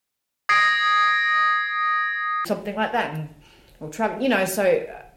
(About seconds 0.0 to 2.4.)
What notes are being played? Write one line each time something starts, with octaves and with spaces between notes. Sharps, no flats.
D#6 G#6 A#6 C7 D7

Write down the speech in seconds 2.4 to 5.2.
something like that, and or travel. You know, so uh,